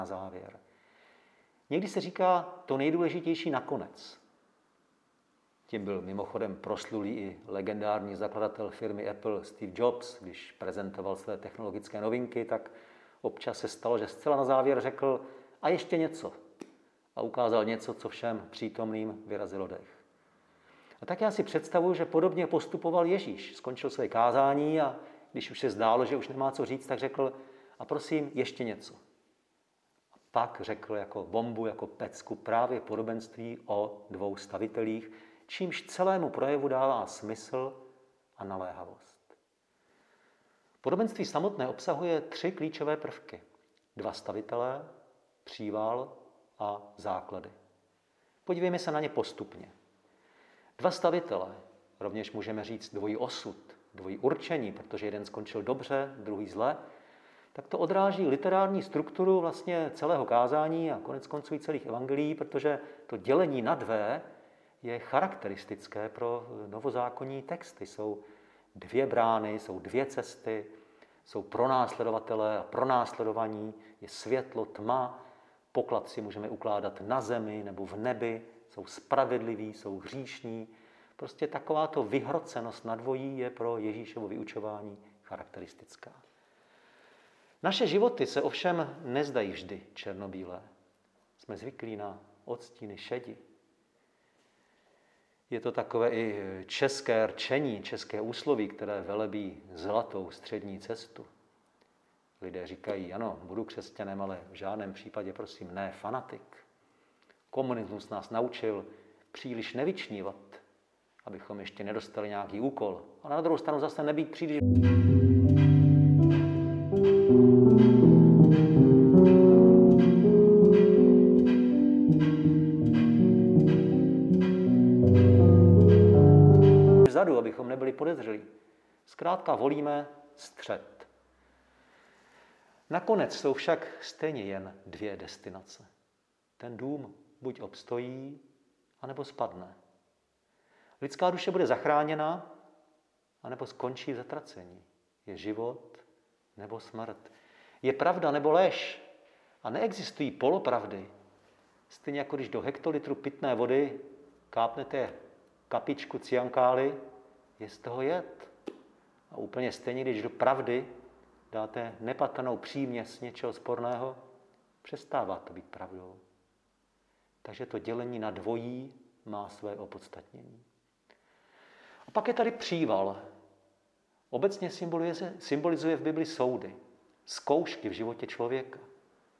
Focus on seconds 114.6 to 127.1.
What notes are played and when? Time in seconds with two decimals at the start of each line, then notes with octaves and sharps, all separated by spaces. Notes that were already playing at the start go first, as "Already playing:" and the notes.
Already playing: G2 B3
114.71 F2
115.08 C3
115.44 D3
115.81 D3
116.19 E4
116.55 E4
116.92 G3
117.29 B2
117.65 A3
118.02 E3
118.39 D#3
118.76 C3
119.13 F#3
119.50 A#3
119.87 F3
120.24 G#3
120.60 F#3
120.97 B3
121.34 B3
121.71 D4
122.08 D#3
122.45 D#3
122.81 A#2
123.18 F#3
123.56 D#3
123.92 C4
124.29 F#3
124.66 B2
125.03 G2
125.40 F3
125.77 G#3
126.14 D3
126.50 G3
126.87 G3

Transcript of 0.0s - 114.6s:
závěr. Někdy se říká to nejdůležitější nakonec. Tím byl mimochodem proslulý i legendární zakladatel firmy Apple Steve Jobs, když prezentoval své technologické novinky, tak občas se stalo, že zcela na závěr řekl a ještě něco. A ukázal něco, co všem přítomným vyrazilo dech. A tak já si představuji, že podobně postupoval Ježíš. Skončil své kázání a když už se zdálo, že už nemá co říct, tak řekl, a prosím, ještě něco. A pak řekl jako bombu, jako pecku právě podobenství o dvou stavitelích, čímž celému projevu dává smysl a naléhavost. Podobenství samotné obsahuje tři klíčové prvky. Dva stavitelé, příval a základy. Podívejme se na ně postupně. Dva stavitele, rovněž můžeme říct dvojí osud, dvojí určení, protože jeden skončil dobře, druhý zle, tak to odráží literární strukturu vlastně celého kázání a konec konců i celých evangelií, protože to dělení na dvě je charakteristické pro novozákonní texty. Jsou dvě brány, jsou dvě cesty, jsou pronásledovatelé a pronásledovaní, je světlo, tma, poklad si můžeme ukládat na zemi nebo v nebi, jsou spravedliví, jsou hříšní. Prostě takováto vyhrocenost na dvojí je pro Ježíšovo vyučování charakteristická. Naše životy se ovšem nezdají vždy černobílé. Jsme zvyklí na odstíny šedi. Je to takové i české rčení, české úsloví, které velebí zlatou střední cestu. Lidé říkají, ano, budu křesťanem, ale v žádném případě, prosím, ne fanatik. Komunismus nás naučil příliš nevyčnívat, abychom ještě nedostali nějaký úkol. A na druhou stranu zase nebýt příliš